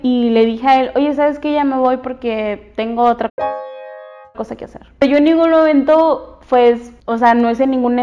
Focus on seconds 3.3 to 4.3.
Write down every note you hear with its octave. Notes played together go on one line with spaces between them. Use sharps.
C5 D#5 G#5 C#6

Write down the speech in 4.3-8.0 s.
cosa que hacer. Yo en ningún momento, pues, o sea, no hice ninguna